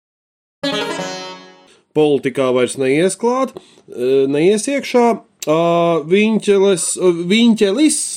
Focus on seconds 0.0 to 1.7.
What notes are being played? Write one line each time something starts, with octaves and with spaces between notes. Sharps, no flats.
C#4
G#3
A#4
E4
F#3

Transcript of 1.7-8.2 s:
politikā vairs neies klāt, neies iekšā. Viņķeles, Viņķelis